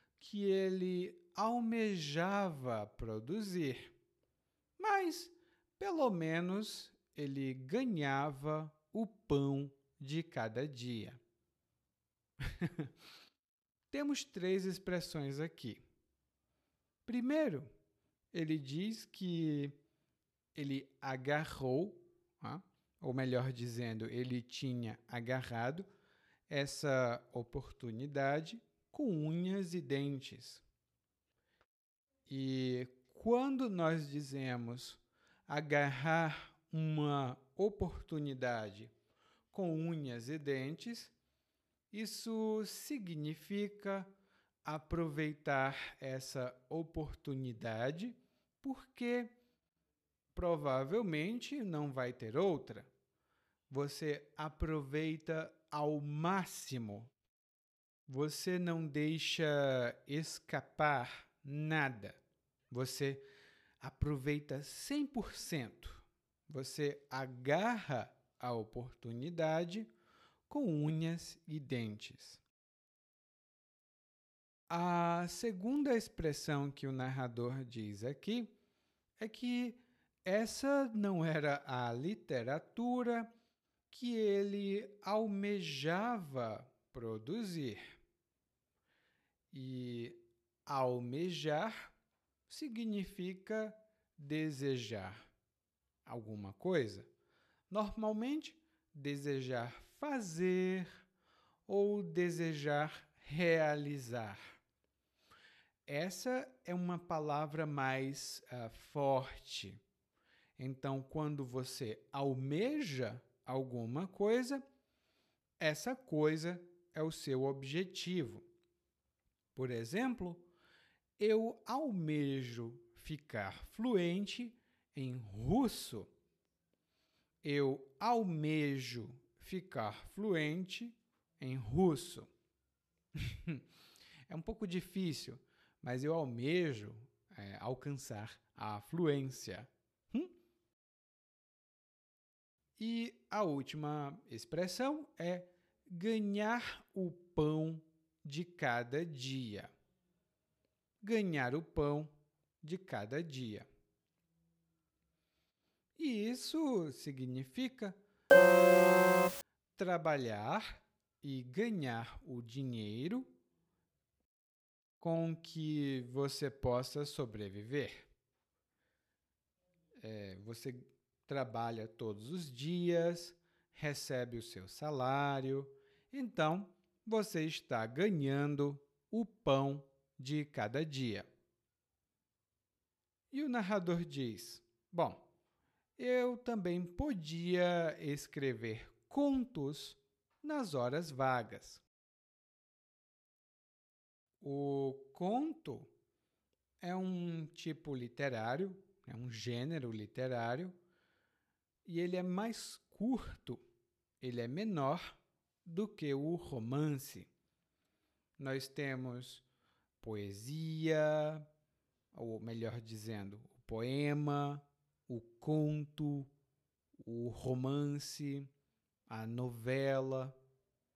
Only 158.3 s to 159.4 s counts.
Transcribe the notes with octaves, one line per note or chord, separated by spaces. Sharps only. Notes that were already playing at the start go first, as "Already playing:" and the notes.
F3 F#3 C5 C#5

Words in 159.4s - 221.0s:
trabalhar e ganhar o dinheiro com que você possa sobreviver. É, você trabalha todos os dias, recebe o seu salário, então você está ganhando o pão de cada dia. E o narrador diz: Bom, eu também podia escrever contos nas horas vagas. O conto é um tipo literário, é um gênero literário, e ele é mais curto, ele é menor do que o romance. Nós temos poesia, ou melhor dizendo, o poema, o conto, o romance, a novela.